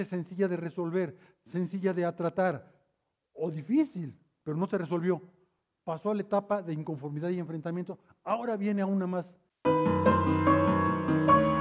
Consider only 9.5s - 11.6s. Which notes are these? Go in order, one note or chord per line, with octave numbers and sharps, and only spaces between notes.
D#3 B4 B5
F#2
F#2 C5 C6
D#3
D#3 C#5 C#6
F#2
F#2
D#3
D2 C#5 C#6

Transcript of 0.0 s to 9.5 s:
sencilla de resolver, sencilla de tratar, o difícil, pero no se resolvió. Pasó a la etapa de inconformidad y enfrentamiento. Ahora viene a una más